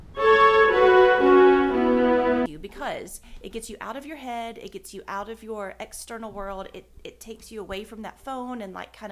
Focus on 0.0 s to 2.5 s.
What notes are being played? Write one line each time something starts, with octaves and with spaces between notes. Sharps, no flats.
A4 C#5
F#4 B4
C#4 F#4
B3 E4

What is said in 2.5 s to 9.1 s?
you because it gets you out of your head it gets you out of your external world it it takes you away from that phone and like kind